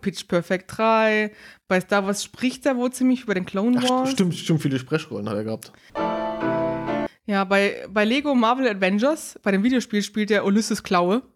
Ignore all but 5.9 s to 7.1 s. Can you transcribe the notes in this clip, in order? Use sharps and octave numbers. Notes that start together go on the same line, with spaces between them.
F3 A3 E4 A4 D5
C3 E3 A3 E4 B4
A3 D4 F4